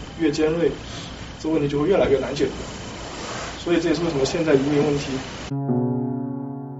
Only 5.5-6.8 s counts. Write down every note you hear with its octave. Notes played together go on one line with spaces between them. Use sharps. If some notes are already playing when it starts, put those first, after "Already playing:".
Already playing: C#3
B2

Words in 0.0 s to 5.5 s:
越尖锐，这问题就会越来越难解决。所以这也是为什么现在移民问题